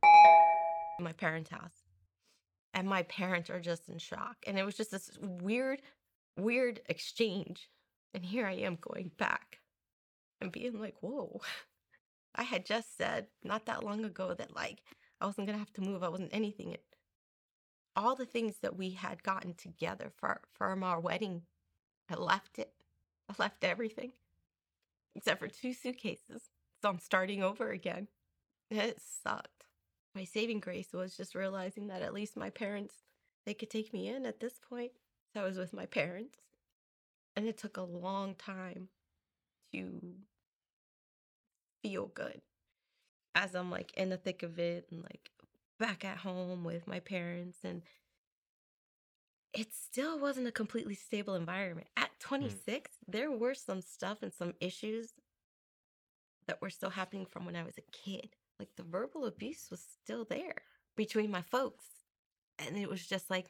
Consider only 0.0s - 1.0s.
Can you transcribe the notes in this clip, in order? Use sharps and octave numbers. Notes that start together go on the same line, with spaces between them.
G#5
G#5
E5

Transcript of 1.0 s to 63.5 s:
my parents' house and my parents are just in shock. And it was just this weird, weird exchange. And here I am going back and being like, whoa. I had just said not that long ago that like I wasn't gonna have to move. I wasn't anything. All the things that we had gotten together for from our wedding, I left it. I left everything except for two suitcases. So I'm starting over again. It sucked my saving grace was just realizing that at least my parents they could take me in at this point. So I was with my parents. And it took a long time to feel good. as I'm like in the thick of it and like back at home with my parents and it still wasn't a completely stable environment. At Mm. 26, there were some stuff and some issues that were still happening from when I was a kid. Like the verbal abuse was still there between my folks. And it was just like